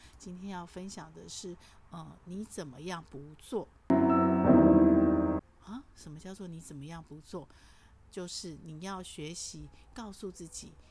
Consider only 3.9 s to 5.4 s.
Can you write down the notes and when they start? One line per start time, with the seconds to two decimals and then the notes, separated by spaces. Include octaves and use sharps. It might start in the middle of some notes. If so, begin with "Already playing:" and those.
Already playing: F#2 F#3 C4 E4
4.09 E6
4.44 E2 D#3 G3 C4 E4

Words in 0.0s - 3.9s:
今天要分享的是呃你怎么样不做